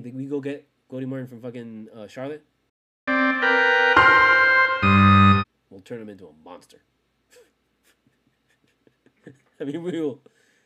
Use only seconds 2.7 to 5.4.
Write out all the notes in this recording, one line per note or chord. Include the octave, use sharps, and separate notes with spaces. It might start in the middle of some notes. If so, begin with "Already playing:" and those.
C4 D5
A#4 B4 G5
C5 C6 F6
G2 D#6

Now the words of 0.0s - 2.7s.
If we go get Cody Martin from fucking uh, Charlotte,